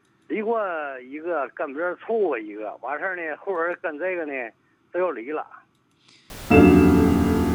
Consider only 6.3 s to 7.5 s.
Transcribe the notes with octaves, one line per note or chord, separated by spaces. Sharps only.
D#1 F2 D3 F#3 F5 E7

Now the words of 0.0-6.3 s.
离过一个，跟别人处过一个，完事儿呢，后边跟这个呢，他又离了。